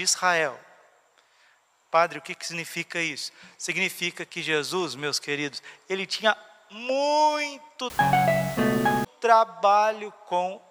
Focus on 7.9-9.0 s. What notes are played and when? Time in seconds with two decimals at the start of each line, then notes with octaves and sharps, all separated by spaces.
7.99 F#2 C#3 G#5
8.13 F#5
8.28 E5
8.57 C#2 B2 A3
8.85 G#5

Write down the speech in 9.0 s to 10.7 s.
trabalho com